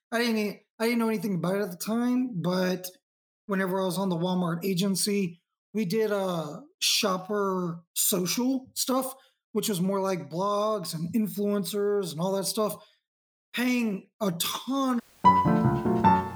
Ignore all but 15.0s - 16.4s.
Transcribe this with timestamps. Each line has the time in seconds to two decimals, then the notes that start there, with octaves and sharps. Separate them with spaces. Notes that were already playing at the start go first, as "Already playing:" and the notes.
15.24 F#2 B5
15.45 D3 F3 A3
15.64 C#2
15.85 B2 F#3 A3 F4
16.04 F#2 A5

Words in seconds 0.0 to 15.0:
I didn't I didn't know anything about it at the time, but whenever I was on the Walmart agency, we did a uh, shopper social stuff, which was more like blogs and influencers and all that stuff, paying a ton